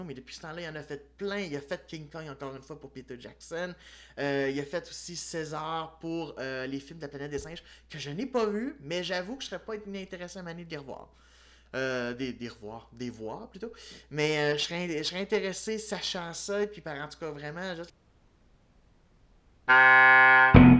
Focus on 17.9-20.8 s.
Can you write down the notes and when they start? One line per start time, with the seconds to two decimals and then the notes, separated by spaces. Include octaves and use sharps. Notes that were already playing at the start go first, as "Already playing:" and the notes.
19.69 C3
20.54 F1 G#2 B3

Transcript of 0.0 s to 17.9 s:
Mais depuis ce temps-là, il en a fait plein. Il a fait King Kong encore une fois pour Peter Jackson. Euh, il a fait aussi César pour euh, les films de la planète des singes que je n'ai pas vu, mais j'avoue que je serais pas intéressé à m'amener de les revoir. des, des revoir, des voir plutôt. Mais je, serais, je serais intéressé, sachant ça, et puis en tout cas vraiment, juste